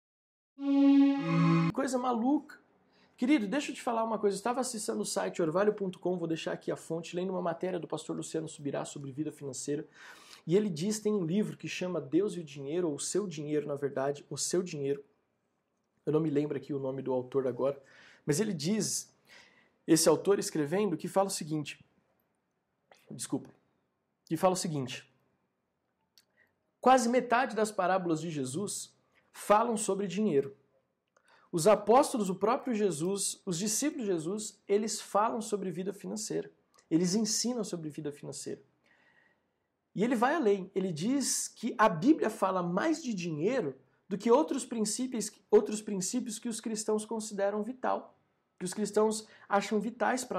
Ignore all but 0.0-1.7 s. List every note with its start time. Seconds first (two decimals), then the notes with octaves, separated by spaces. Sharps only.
0.56 C#4
1.15 E3 C6 C#6 D#6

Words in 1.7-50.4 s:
coisa maluca. Querido, deixa eu te falar uma coisa. Eu estava acessando o site orvalho.com, vou deixar aqui a fonte, lendo uma matéria do pastor Luciano Subirá sobre vida financeira. E ele diz, tem um livro que chama Deus e o Dinheiro, ou O Seu Dinheiro, na verdade, O Seu Dinheiro. Eu não me lembro aqui o nome do autor agora, mas ele diz esse autor escrevendo que fala o seguinte: desculpa, que fala o seguinte. Quase metade das parábolas de Jesus falam sobre dinheiro. Os apóstolos, o próprio Jesus, os discípulos de Jesus, eles falam sobre vida financeira. Eles ensinam sobre vida financeira. E ele vai além. Ele diz que a Bíblia fala mais de dinheiro do que outros princípios, outros princípios que os cristãos consideram vital, que os cristãos acham vitais para